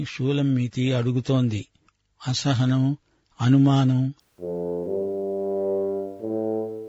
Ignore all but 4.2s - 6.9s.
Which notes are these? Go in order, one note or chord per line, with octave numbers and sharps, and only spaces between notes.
F2
G2
A2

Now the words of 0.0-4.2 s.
షూలమ్మీతి అడుగుతోంది. అసహనం అనుమానం